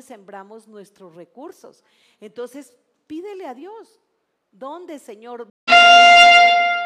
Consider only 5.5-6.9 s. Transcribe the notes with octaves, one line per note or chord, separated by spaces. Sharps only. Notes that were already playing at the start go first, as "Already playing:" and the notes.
F5